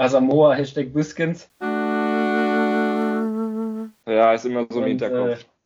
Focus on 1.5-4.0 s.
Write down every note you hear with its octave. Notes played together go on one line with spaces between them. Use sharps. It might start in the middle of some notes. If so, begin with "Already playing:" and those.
A3 D4 F#4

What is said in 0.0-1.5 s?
Asamoah, Hashtag Biskins.